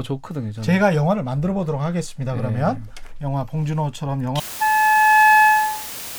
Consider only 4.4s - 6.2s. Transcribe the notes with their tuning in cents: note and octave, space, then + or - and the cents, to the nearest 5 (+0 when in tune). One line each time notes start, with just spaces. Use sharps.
A5 -40